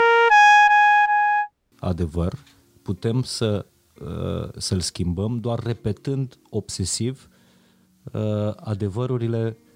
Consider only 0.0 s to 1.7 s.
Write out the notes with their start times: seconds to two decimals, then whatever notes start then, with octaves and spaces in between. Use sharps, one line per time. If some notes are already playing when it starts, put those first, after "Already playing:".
Already playing: A#4
0.30 G#5
0.69 G#5
1.07 G#5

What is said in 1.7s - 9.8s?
adevăr, putem să, uh, să-l schimbăm doar repetând obsesiv uh, adevărurile